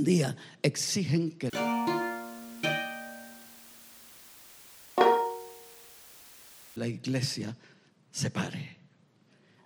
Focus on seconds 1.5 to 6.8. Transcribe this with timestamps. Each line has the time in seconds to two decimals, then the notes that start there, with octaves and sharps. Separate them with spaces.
1.53 A#3 D5 F#5
1.87 F4
2.63 D5 D#5 G5
4.98 F#4 A#4